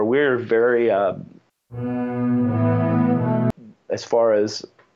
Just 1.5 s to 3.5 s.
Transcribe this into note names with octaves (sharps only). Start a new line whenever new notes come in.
B2 B3
A2 E3 B3
B2 A3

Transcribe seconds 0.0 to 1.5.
We're very uh,